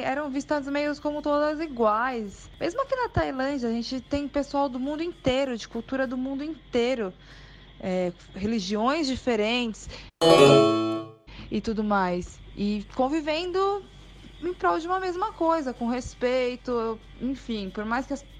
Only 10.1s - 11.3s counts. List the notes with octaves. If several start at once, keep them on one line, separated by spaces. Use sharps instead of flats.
E3
F#3
C#3
A2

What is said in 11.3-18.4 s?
e tudo mais. E convivendo em prol de uma mesma coisa, com respeito, enfim, por mais que as,